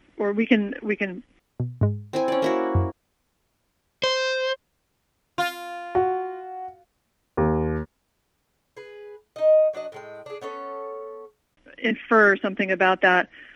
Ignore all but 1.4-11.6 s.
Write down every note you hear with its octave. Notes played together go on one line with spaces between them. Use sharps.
B2
G#2 G#3
C4 E4 G#5
C#4 D5
A#3 E4 F#4
F#2
C5
F4
F#4
D#2
G#4 B4
D#4 D#5
F#3 D4 F#4 D#5
A2 G#3 G5
D4 G#4
B3 C#4 A4 C#5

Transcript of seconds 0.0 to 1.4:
or we can we can